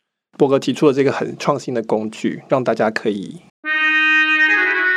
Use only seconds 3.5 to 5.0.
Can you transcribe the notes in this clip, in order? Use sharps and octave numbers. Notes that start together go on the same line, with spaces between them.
D#4
G#4
F#4
E4
F#4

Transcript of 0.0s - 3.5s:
伯格提出了这个很创新的工具，让大家可以